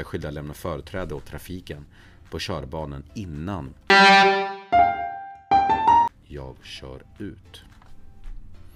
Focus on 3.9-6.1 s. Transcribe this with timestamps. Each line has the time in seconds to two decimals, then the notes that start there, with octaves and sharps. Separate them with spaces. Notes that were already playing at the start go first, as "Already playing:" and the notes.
Already playing: G3
4.72 F5
4.79 G5
5.51 G5
5.69 A5
5.88 A#5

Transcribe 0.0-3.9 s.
skyldig att lämna företräde åt trafiken på körbanan innan